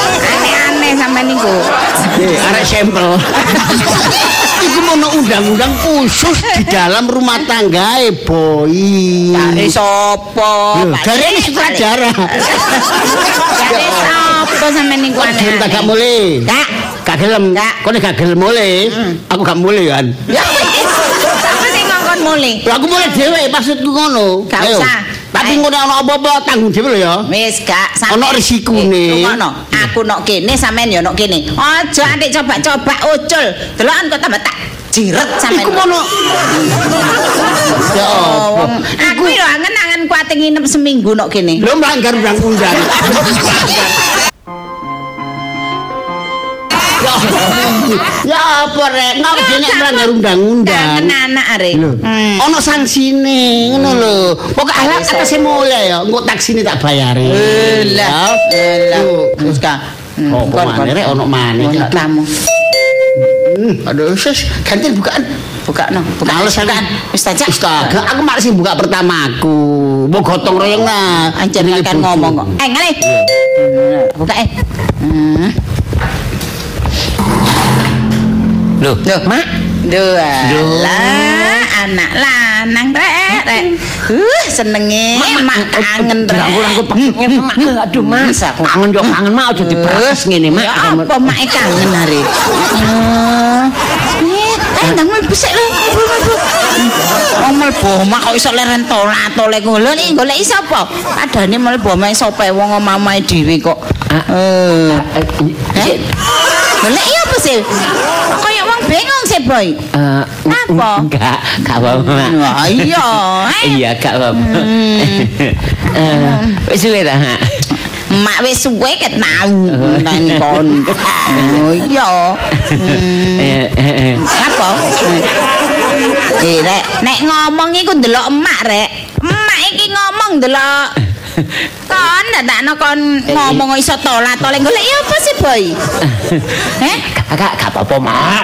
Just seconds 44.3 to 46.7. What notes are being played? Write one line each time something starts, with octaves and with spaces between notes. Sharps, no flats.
F3 C6
C4
C#3 C6
C4
C#3 C6
C#3
C#3
F#4
C4 C6
F3
C4
C4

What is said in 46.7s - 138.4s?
Ya apa rek? Ngapa dene melanggar undang-undang? Kangen anak arek. Hmm. ono sanksine ngono lho. Pokoke ala atase mulai ya, engko taksine tak bayari. Lah, lah. Wis ka. Oh, maneh rek ono maneh. Ono tamu. Hmm, Aduh, sis, ganti bukaan. Buka no, buka Males aku. bukaan. Wis tajak. Astaga, aku malah sih buka pertama aku. Mau gotong royong lah. Anjir kan ngomong kok. Eh, ngene. Buka eh. Loh, Loh, Mak. Duh, alah, anak lanang rek, rek. Uh, senenge mak kangen rek. Aku aku pengen mak. Aduh, Mas. Aku- Kangen yo kangen mak aja diberes ngene, Mak. Ya apa mak kangen hari. Eh, eh nang mlebu sik lho. Wong mlebu mak kok iso leren tolat-tole ngono iki golek sapa? Padane mlebu mak sapa wong omamae dhewe kok. Eh. Eh? Golek iya apa sih? Wong bingung sih, Boy. Eh, Apa? Enggak, enggak apa-apa, Mak. Wah, iya. eh. Iya, enggak apa-apa. Eh, Wis suwe ta, Mak? Wis suwe ket tau nang kon. Oh iya. Hmm. Eh, eh, eh. Apa? Eh, nek ngomong iku ndelok emak, rek. Emak iki ngomong ndelok kon ndakno kon ngomong iso tolat tole golek ya apa sih, Boy? Eh? Kakak gak apa-apa, Mak.